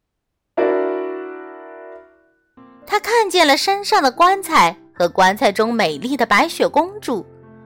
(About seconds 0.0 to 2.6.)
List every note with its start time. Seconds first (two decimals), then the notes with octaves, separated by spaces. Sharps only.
0.57 D4 E4 F#4 A#4 D5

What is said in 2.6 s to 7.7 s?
他看见了山上的棺材。和棺材中美丽的白雪公主，